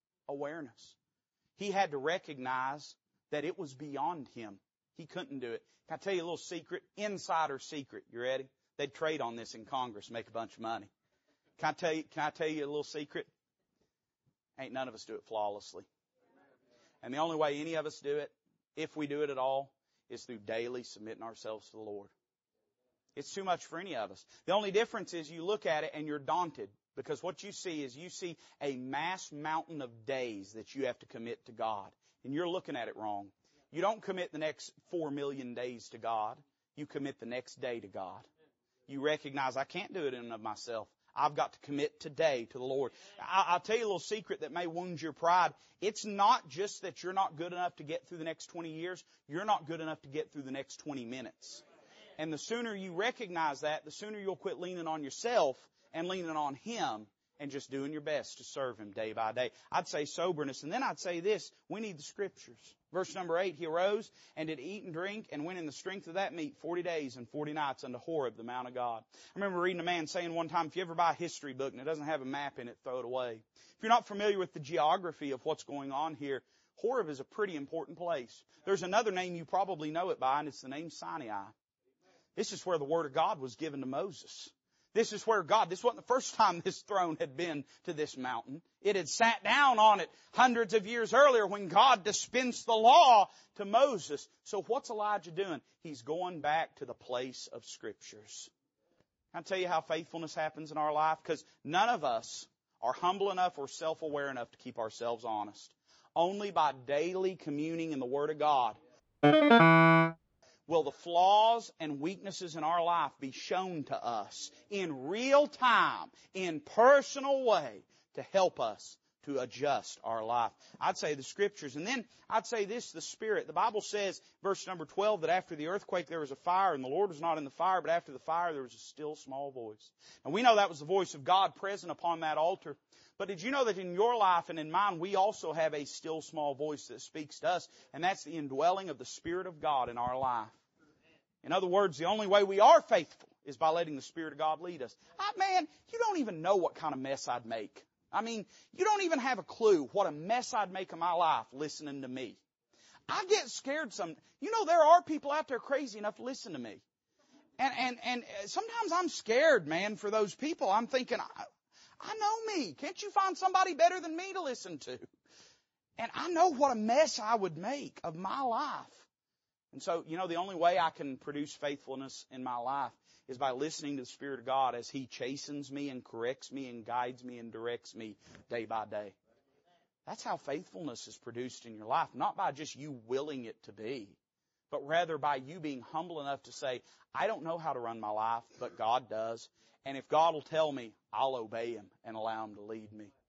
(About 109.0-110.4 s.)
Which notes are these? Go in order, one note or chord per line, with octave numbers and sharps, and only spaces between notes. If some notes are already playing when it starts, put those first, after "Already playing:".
D3
D#4
D4
A#3
E3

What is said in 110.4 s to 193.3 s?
will the flaws and weaknesses in our life be shown to us in real time, in personal way to help us to adjust our life. I'd say the scriptures. And then I'd say this, the Spirit. The Bible says, verse number 12, that after the earthquake there was a fire and the Lord was not in the fire, but after the fire there was a still small voice. And we know that was the voice of God present upon that altar. But did you know that in your life and in mine we also have a still small voice that speaks to us and that's the indwelling of the Spirit of God in our life. In other words, the only way we are faithful is by letting the Spirit of God lead us. I, man, you don't even know what kind of mess I'd make. I mean, you don't even have a clue what a mess I'd make of my life listening to me. I get scared some, you know, there are people out there crazy enough to listen to me. And, and, and uh, sometimes I'm scared, man, for those people. I'm thinking, I, I know me. Can't you find somebody better than me to listen to? And I know what a mess I would make of my life. And so, you know, the only way I can produce faithfulness in my life is by listening to the Spirit of God as He chastens me and corrects me and guides me and directs me day by day. That's how faithfulness is produced in your life, not by just you willing it to be, but rather by you being humble enough to say, I don't know how to run my life, but God does. And if God will tell me, I'll obey Him and allow Him to lead me.